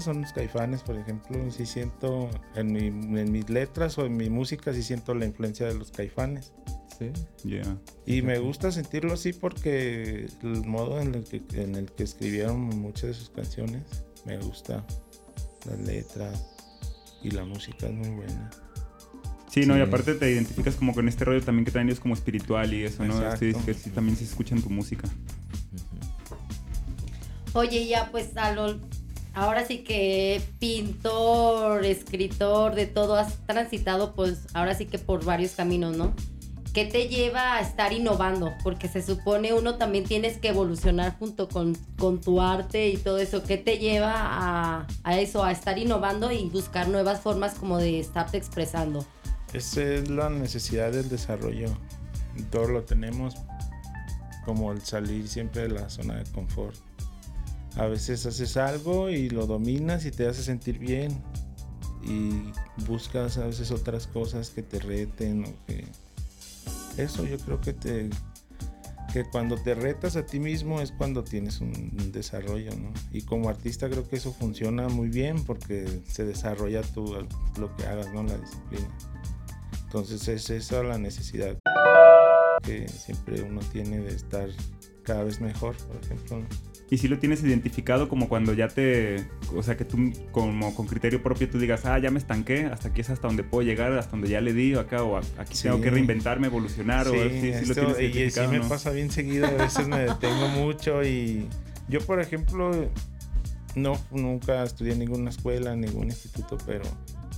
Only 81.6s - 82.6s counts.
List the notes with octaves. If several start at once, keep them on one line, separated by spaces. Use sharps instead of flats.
F#5
D5
B4
E5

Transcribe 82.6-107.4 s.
que siempre uno tiene de estar cada vez mejor, por ejemplo. Y si lo tienes identificado como cuando ya te, o sea, que tú como con criterio propio tú digas, ah, ya me estanqué, hasta aquí es hasta donde puedo llegar, hasta donde ya le di, o acá, o aquí Sí. tengo que reinventarme, evolucionar, o sí, sí, lo tienes y sí identificado, me ¿no? pasa bien seguido, a veces me detengo mucho y yo, por ejemplo, no, nunca estudié en ninguna escuela, en ningún instituto, pero